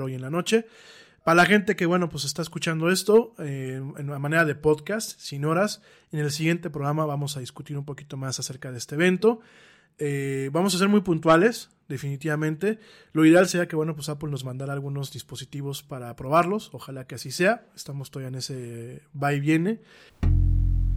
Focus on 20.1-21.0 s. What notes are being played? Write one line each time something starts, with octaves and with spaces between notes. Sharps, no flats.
F1